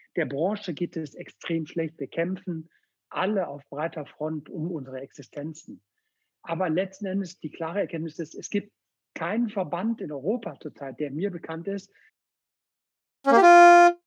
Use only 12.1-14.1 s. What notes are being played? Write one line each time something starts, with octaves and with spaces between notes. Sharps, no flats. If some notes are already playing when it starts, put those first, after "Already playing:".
C#4
A#3
G4
F4